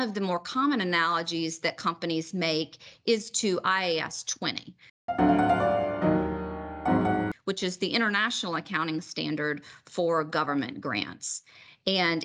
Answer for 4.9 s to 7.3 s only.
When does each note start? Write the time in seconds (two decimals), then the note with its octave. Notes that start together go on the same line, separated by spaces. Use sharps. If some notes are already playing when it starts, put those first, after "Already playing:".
5.08 F5
5.18 D2 D3 F#3 F#5
5.29 F5
5.39 F#5
5.49 F5
5.60 D5
6.01 D#2 D#3 F#3 D#5
6.85 G#1 G#2 F#3 F#5
7.05 F#5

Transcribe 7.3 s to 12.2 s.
which is the international accounting standard for government grants. And